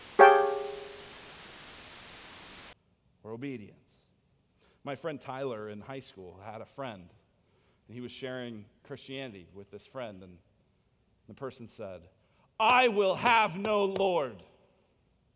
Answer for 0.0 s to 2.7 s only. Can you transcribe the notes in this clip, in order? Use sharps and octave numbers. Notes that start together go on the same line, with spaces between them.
G4 G#4 C#5 F5 G5 A5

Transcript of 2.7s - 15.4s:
or obedience? My friend Tyler in high school had a friend, and he was sharing Christianity with this friend, and the person said, I will have no Lord.